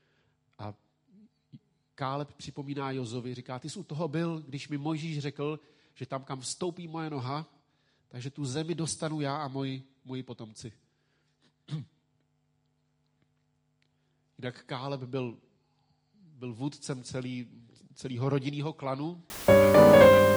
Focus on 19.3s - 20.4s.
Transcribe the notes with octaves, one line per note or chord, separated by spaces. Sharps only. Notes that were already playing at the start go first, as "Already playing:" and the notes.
G2 C#5
D#3 G#3 B3 D5
C#5
G2 C5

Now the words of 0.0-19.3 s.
A Káleb připomíná Jozovi, říká, ty jsi u toho byl, když mi Mojžíš řekl, že tam, kam vstoupí moje noha, takže tu zemi dostanu já a moji, moji potomci. Jinak Káleb byl, byl vůdcem celý, celého rodinného klanu.